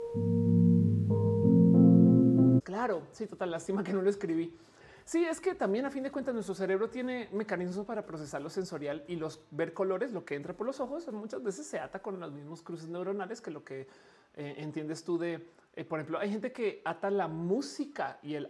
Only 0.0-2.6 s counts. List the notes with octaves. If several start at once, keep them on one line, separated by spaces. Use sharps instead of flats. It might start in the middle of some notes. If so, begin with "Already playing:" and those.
Already playing: A#4
G#2 F3 A#3
G#2 F3 A#3
G#2 E3 G#3
G#2 E3 G#3 A#4
A#2 F3 A3 C4
A#2 F3 A3 C4 F4
B2 G#3 C4
B2 G#3 C4 E4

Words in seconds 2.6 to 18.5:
Claro, sí, total lástima que no lo escribí. Sí, es que también a fin de cuentas nuestro cerebro tiene mecanismos para procesar lo sensorial y los ver colores, lo que entra por los ojos muchas veces se ata con los mismos cruces neuronales que lo que eh, entiendes tú de, eh, por ejemplo, hay gente que ata la música y el